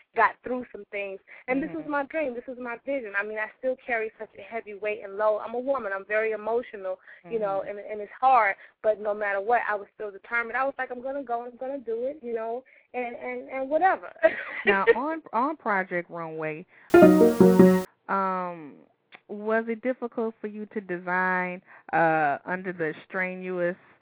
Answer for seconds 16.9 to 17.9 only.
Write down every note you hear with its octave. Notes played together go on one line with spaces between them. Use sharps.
F4
F#3 D#4
A#3
F#3
F#3